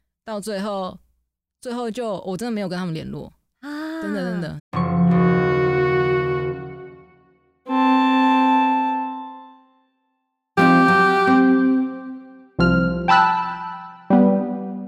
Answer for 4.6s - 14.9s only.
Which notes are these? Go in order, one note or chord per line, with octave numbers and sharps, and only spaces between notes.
F#1 F3 C#6
D#2 F#4
C4 A5
F3 C4 D#4 G4
F#3
C4
C2 F3 F6
G5 A5 B5 E6 F#6
G3 B3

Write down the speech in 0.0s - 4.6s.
到最后，最后就我真的没有跟他们联络，啊，真的真的。